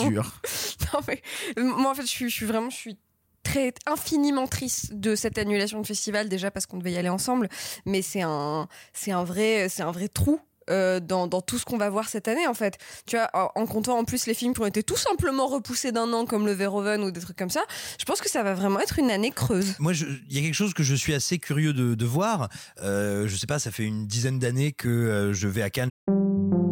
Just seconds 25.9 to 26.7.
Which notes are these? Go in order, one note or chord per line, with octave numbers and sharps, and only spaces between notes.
F3 G3
G2
F3